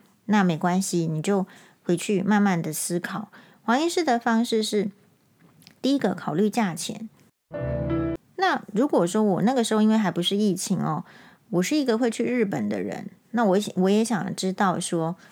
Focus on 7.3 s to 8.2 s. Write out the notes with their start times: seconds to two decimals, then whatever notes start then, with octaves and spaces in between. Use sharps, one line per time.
7.54 D2 C3 E3 D4
7.90 E4